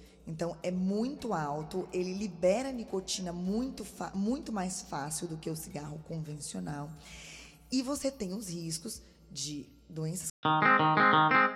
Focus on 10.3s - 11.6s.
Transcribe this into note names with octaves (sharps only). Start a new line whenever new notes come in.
D#3
G#3 C4
D#3
G#3 C4
D#3
G#3 C4